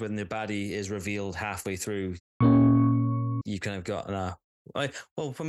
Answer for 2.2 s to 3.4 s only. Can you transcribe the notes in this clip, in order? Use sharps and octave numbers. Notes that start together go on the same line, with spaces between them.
A#2 A#3 C#4 C#6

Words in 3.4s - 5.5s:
you kind of got a. I, well, when